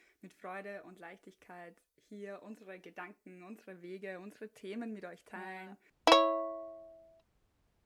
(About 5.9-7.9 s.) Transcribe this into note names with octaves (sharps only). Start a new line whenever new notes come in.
E4 C#5